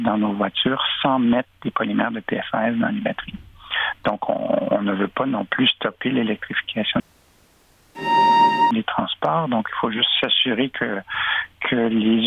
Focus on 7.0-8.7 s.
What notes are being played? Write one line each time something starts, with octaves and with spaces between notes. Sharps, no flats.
A#5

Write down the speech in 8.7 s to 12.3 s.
des transports. Donc, il faut juste s'assurer que, que les